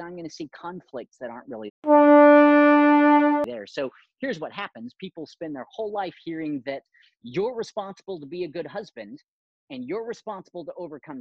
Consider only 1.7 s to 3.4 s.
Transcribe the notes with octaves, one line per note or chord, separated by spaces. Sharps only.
D4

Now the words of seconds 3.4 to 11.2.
there. So here's what happens people spend their whole life hearing that you're responsible to be a good husband and you're responsible to overcome